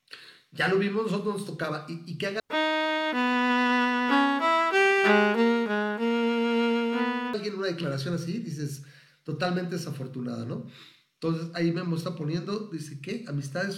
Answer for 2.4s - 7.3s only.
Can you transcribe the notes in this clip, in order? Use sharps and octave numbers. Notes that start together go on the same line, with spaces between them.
D#4
B3
C#4
E4
G4
G#3
A#3
G#3
A#3
B3